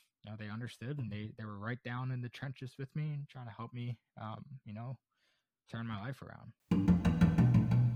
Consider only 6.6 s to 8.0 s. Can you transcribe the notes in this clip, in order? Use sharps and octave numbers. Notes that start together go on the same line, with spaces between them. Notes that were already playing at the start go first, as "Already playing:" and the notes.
G2
F2
E2
E2
B2
A2
B2